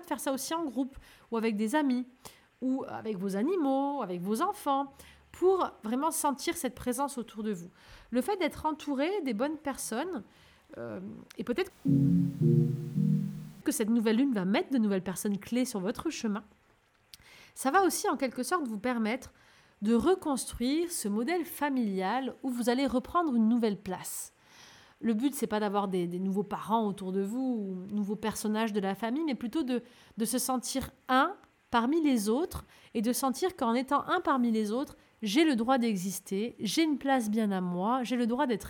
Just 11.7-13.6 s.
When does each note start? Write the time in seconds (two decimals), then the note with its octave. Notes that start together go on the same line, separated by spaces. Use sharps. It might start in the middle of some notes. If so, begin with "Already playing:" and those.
11.85 F2 C#3 F3 A#3 C#4
12.40 C3 D#3 A#3 F4
12.95 D#3 G3 A#3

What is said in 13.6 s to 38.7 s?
que cette nouvelle lune va mettre de nouvelles personnes clés sur votre chemin, ça va aussi en quelque sorte vous permettre de reconstruire ce modèle familial où vous allez reprendre une nouvelle place. Le but, c'est pas d'avoir des, nouveaux parents autour de vous ou nouveaux personnages de la famille, mais plutôt de, se sentir un parmi les autres et de sentir qu'en étant un parmi les autres, j'ai le droit d'exister, j'ai une place bien à moi, j'ai le droit d'être